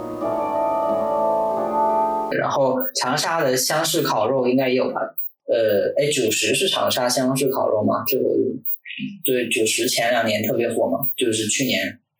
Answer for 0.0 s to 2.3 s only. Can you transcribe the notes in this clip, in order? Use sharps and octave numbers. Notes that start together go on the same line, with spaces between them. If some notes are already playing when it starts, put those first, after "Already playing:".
Already playing: A#2 F#3 B3 D#4 C#5
A2 E3 A3 C#4 D5
C#5
D5
D#5
D5
D5
A2 E3 A3 C#4 C#5
C5
G4
F3 A3 D4 G#4
G4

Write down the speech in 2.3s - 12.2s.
然后长沙的湘式烤肉应该也有吧？呃，哎，九十是长沙湘式烤肉嘛？这个对，九十前两年特别火嘛，就是去年